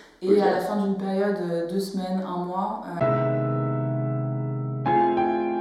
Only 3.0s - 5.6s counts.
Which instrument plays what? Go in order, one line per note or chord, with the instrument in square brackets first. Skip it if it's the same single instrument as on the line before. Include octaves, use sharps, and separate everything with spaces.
[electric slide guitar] C3 D#3 G#3 B3 E4 [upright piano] E5
[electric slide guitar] A3 C4 F4 G#4 [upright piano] G#5
[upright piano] G5